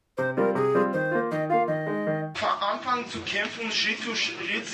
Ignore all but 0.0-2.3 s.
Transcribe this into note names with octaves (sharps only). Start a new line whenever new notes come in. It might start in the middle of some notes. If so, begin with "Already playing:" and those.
C3 C5
G3 C4 F4 A#4
C3 G#4
G3 C4 F4
D#3 C5
A#3 F4
D#3 D#5
A#3 F4 F5
D#3 D#5
G#3 D#4
D#3